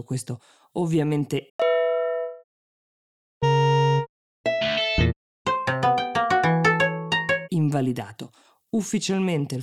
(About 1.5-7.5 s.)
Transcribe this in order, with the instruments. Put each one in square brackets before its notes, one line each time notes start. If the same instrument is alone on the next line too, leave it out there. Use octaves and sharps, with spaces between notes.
[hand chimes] B4 E5
[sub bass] C#3 [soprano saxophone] A#4
[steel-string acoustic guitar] E5
[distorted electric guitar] D2
A4
[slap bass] E2 A#2
[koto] C5
C3
B3
G5
A#3
F#4
E3
A4
C#5
A#5
C#5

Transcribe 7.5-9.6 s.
invalidato. Ufficialmente il